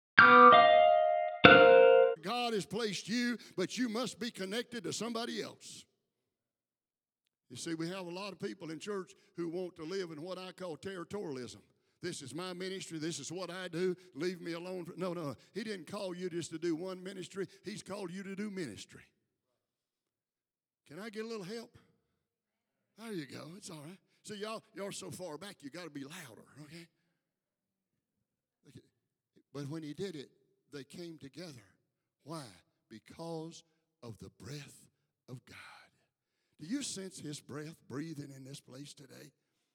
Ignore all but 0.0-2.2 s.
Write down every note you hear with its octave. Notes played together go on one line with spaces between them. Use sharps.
B3 D6 F6 G6
D#5 F5
A#4 C5 F5 F6 F#6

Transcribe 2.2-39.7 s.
God has placed you, but you must be connected to somebody else. You see, we have a lot of people in church who want to live in what I call territorialism. This is my ministry. This is what I do. Leave me alone. No, no. He didn't call you just to do one ministry. He's called you to do ministry. Can I get a little help? There you go. It's all right. So y'all, y'all so far back. You got to be louder. Okay. But when he did it, they came together. Why? Because of the breath of God. Do you sense his breath breathing in this place today?